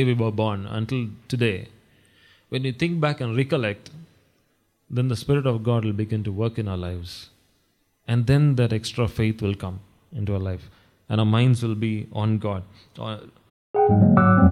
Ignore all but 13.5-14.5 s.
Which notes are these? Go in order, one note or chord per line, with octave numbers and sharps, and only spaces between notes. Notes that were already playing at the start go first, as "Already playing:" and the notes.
G#4 F#5 G5
G#2 F#3 G#3
D3 F#3 G#3 A#3
G#2 F#3 F#5 D6 E6 F#6
F2 F#3 G3 A3 C4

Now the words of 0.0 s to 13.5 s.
we were born until today. When you think back and recollect, then the Spirit of God will begin to work in our lives. And then that extra faith will come into our life. And our minds will be on God. Uh,